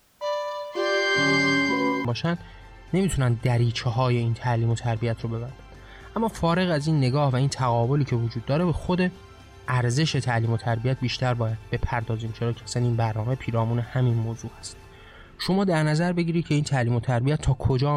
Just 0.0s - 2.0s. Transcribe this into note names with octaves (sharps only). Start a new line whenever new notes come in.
D5 B5
F4 G4 D5 C6 G6
G#2 D3 F#3 C#4
A3 F#4 B4 B5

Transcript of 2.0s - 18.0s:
باشند نمی‌تونن دریچه های این تعلیم و تربیت رو ببندن. اما فارغ از این نگاه و این تقابلی که وجود داره به خود ارزش تعلیم و تربیت بیشتر باید بپردازیم چرا که این برنامه پیرامون همین موضوع هست. شما در نظر بگیرید که این تعلیم و تربیت تا کجا